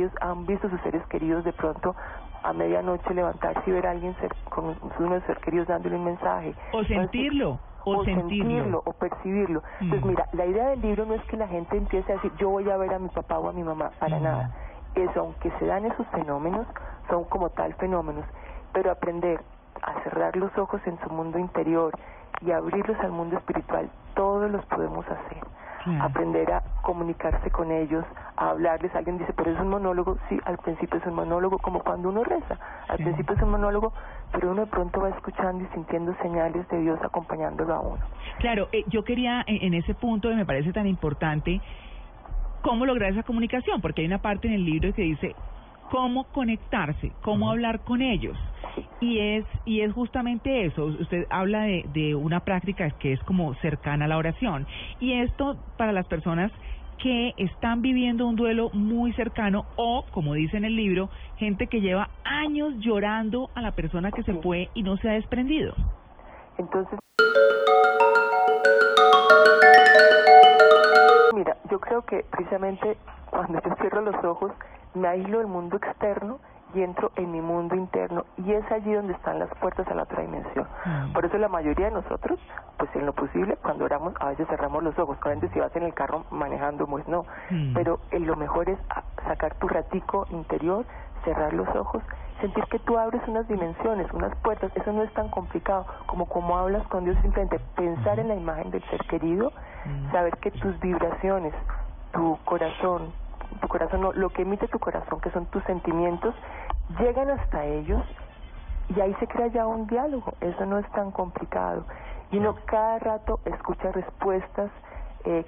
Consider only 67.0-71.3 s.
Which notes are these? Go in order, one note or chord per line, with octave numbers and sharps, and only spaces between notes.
A4 F6
C#5
A4
F#5 D#6
A4 F6
C#5 A#5
A4 F6
F#5
A4
C#5 F#6
A4 F6
F#5 D#6
A4 C#6
D#5 F6
A4 F#6
F#5 A6
A4 A#6
A6
D#5 F#6
A4
F#5
A4
D#5 F6
D#6
A4
F#6
F#5 F6
A#4 D#6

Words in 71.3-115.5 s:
mira, yo creo que precisamente cuando yo cierro los ojos, me aíslo del mundo externo y entro en mi mundo interno y es allí donde están las puertas a la otra dimensión. Por eso la mayoría de nosotros, pues en lo posible, cuando oramos, a veces cerramos los ojos. Obviamente si vas en el carro manejando, pues no. Mm. Pero eh, lo mejor es a- sacar tu ratico interior, cerrar los ojos, sentir que tú abres unas dimensiones, unas puertas. Eso no es tan complicado como como hablas con Dios, simplemente pensar en la imagen del ser querido, saber que tus vibraciones, tu corazón, tu corazón, no, lo que emite tu corazón, que son tus sentimientos, llegan hasta ellos y ahí se crea ya un diálogo. Eso no es tan complicado. Y uno cada rato escucha respuestas eh,